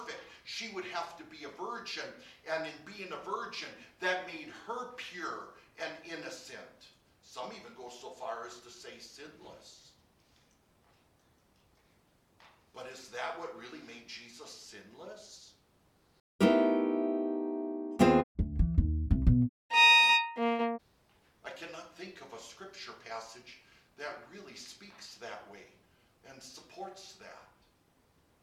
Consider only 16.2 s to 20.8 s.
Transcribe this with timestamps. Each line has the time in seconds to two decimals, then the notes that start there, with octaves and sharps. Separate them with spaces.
16.40 A3 B3 D#4 E4 G4 A#4
17.99 D#2 B3 C4 F4 G#4 C5
18.39 D2
18.59 E3
18.78 D#2
19.11 C2
19.27 B2
19.72 A#5 D#6
20.37 A#3